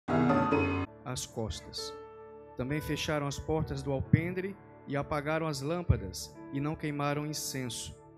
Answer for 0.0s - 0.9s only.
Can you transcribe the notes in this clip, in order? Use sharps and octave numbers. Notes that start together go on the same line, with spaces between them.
C2 B2 D#3 G#4 E5 F6
G1 D2 C#4 A5 D#6
G1 F#2 A4 D#7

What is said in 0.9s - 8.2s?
as costas. Também fecharam as portas do alpendre e apagaram as lâmpadas, e não queimaram incenso,